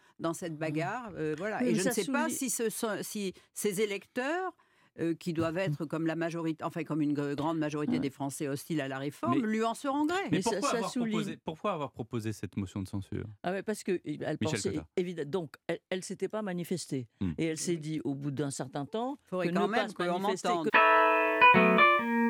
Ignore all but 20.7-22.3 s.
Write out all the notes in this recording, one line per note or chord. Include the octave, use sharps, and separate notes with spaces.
D#4 A4 B4 C#5 E5
B4
F#3 A3 B3
F4 D5 D6
A#3